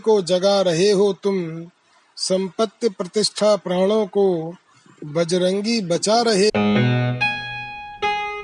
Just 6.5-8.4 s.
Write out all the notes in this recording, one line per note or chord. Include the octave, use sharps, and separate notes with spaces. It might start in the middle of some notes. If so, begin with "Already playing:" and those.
G#2
B2
G#5
G#4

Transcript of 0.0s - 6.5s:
को जगा रहे हो तुम। संपत्ति प्रतिष्ठा प्राणों को बजरंगी बचा रहे